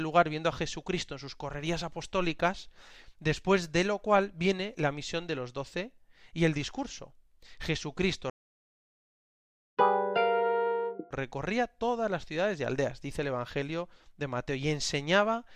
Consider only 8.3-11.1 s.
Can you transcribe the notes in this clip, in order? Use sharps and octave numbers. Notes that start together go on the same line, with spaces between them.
G3 G#4 B4
A#4 F5 D7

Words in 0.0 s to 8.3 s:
lugar viendo a Jesucristo en sus correrías apostólicas, después de lo cual viene la misión de los doce y el discurso. Jesucristo